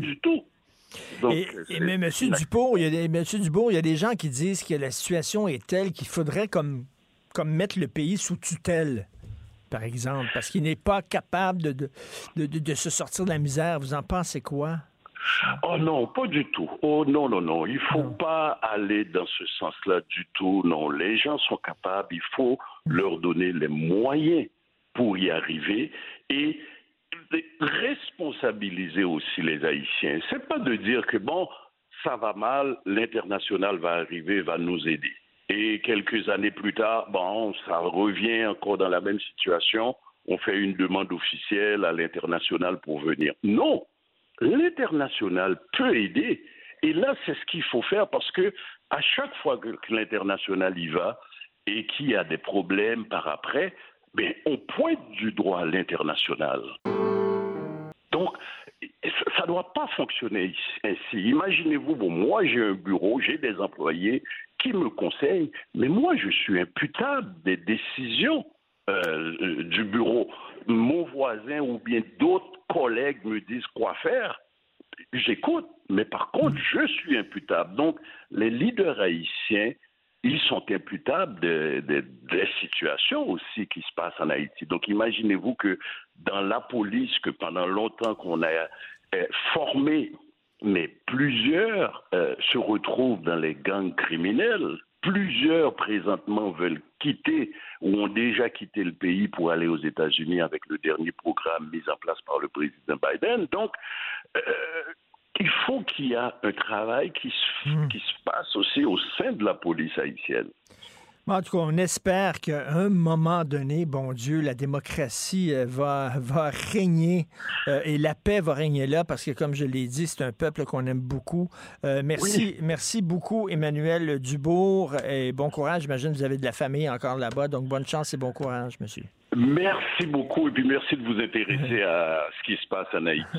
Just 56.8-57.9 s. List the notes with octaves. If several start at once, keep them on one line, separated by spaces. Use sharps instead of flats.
A2 G3 A3
D#3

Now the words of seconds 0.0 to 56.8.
du tout. et, mais M. Dupont, il y a des, Monsieur Dubourg, il y a des gens qui disent que la situation est telle qu'il faudrait comme, comme mettre le pays sous tutelle, par exemple, parce qu'il n'est pas capable de, de, de, se sortir de la misère. Vous en pensez quoi? Oh non, pas du tout. Oh non, non, non. Il faut pas aller dans ce sens-là du tout. Non, les gens sont capables. Il faut leur donner les moyens pour y arriver et responsabiliser aussi les Haïtiens. C'est pas de dire que bon, ça va mal, l'international va arriver, va nous aider. Et quelques années plus tard, bon, ça revient encore dans la même situation. On fait une demande officielle à l'international pour venir. Non, L'international peut aider. Et là, c'est ce qu'il faut faire parce que à chaque fois que l'international y va et qu'il y a des problèmes par après, ben, on pointe du droit à l'international.